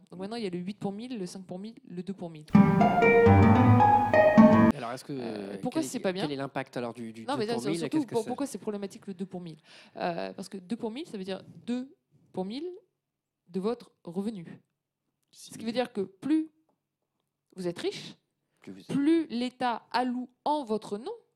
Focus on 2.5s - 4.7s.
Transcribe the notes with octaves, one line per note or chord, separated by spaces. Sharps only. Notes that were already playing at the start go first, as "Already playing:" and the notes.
G3
F5
A#4
G2
A2
B3
G#5
D#5
A3
A2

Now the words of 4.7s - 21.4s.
Alors, est-ce que. Euh, pourquoi c'est pas bien Quel est l'impact alors du, du non, 2 pour 1000 surtout, Pourquoi c'est problématique le 2 pour 1000 Parce que 2 pour 1000, ça veut dire 2 pour 1000 de votre revenu. Ce qui veut dire que plus vous êtes riche, plus, plus l'État alloue en votre nom,